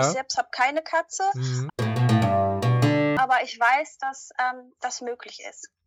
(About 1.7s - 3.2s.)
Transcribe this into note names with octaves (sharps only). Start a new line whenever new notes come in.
B2
A2
B2
A2
G2
B2
D3